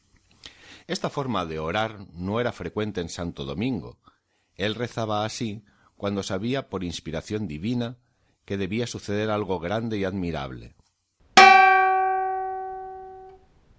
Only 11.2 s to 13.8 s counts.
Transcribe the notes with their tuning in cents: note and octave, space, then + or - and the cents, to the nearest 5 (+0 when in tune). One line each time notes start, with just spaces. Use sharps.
F#4 +40 G5 +0